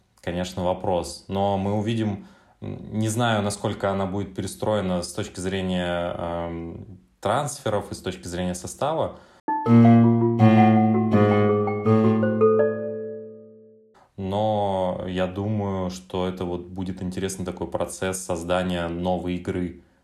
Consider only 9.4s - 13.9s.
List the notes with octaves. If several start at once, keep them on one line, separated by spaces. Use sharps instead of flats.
D#4
A#2 A#4
F5
F4
F4
A2 F#5
F#5
F#5
F#4
G#2 D#5
G5
G#4
G5
A2 A4
F#4
C5
A4
D5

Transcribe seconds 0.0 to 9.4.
конечно, вопрос. Но мы увидим, не знаю, насколько она будет перестроена с точки зрения э, трансферов и с точки зрения состава,